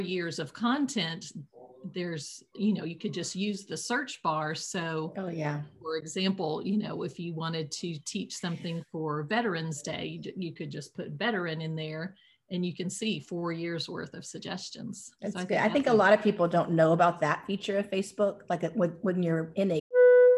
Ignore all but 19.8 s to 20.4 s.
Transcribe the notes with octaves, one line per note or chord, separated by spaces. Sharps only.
B4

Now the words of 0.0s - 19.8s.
years of content, there's, you know, you could just use the search bar. So, Oh yeah. for example, you know, if you wanted to teach something for Veterans Day, you- you could just put veteran in there and you can see four years worth of suggestions. That's So good. I think a lot of people don't know about that feature of Facebook. Like when, when you're in a